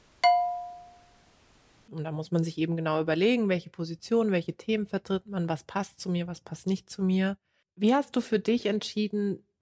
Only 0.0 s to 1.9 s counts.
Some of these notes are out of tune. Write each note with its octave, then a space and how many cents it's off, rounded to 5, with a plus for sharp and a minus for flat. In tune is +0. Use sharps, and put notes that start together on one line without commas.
F5 +20 B5 +0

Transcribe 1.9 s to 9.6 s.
Und da muss man sich eben genau überlegen, welche Position, welche Themen vertritt man, was passt zu mir, was passt nicht zu mir. Wie hast du für dich entschieden,